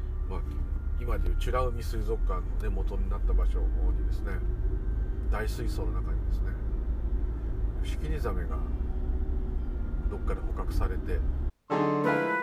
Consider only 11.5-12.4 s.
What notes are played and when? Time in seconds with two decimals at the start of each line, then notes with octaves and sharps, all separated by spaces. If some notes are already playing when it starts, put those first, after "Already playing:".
11.70 D3 F#3 D#4 G#4 A4 C6
12.04 F3 G#3 A3 E4 A#4 B4 F5